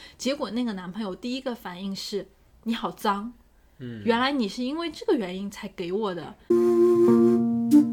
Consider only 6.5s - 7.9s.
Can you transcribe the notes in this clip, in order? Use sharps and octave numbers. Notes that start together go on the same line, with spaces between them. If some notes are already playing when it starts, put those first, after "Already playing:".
Already playing: A#3 F4
A#3
D4